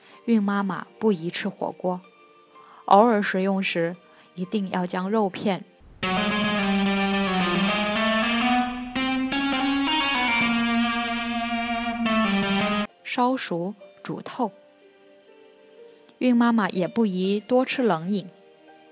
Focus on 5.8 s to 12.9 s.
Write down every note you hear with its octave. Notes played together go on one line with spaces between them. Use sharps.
F#3
G#3
G#3
G#3
G3
G3
G3
F#3
F3
G3
G#3
A3
A#3
B3
C4
C#4
C4
C#4
D#4
C#4
B3
A#3
A#3
A3
G3
G3
G#3